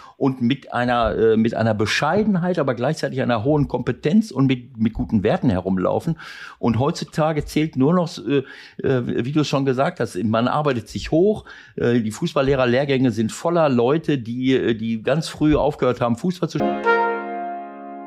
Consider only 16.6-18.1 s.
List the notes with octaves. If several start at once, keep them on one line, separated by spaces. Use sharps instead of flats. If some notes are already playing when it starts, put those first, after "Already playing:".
Already playing: G#3 C#4 F4 C5
A#4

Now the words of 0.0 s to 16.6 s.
und mit einer äh, mit einer Bescheidenheit, aber gleichzeitig einer hohen Kompetenz und mit mit guten Werten herumlaufen. Und heutzutage zählt nur noch, äh, äh, wie du es schon gesagt hast, man arbeitet sich hoch. Äh, die Fußballlehrer-Lehrgänge sind voller Leute, die äh, die ganz früh aufgehört haben, Fußball zu